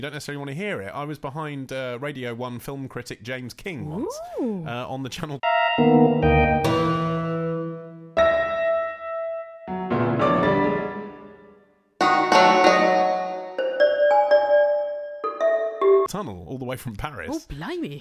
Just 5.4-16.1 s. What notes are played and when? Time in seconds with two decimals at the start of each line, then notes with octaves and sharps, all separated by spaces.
5.43 E5 F5 A#5
5.78 D#3 A#3 B3
6.23 D2 A#3 D#5 G5
6.64 E3
8.17 E5 A#6
9.68 F#3
9.91 A#2 C#3 A3 B3
10.06 E3
10.19 A#1 B3 C#5 D5 D6
10.43 D3 G3 A6
10.64 G#3
12.01 D#3 F#4
12.32 F#3 A3 F#4
12.64 F#3 D#5
13.59 C5
13.80 D5
14.11 G#5
14.31 D5
15.24 A4
15.41 E5
15.81 G4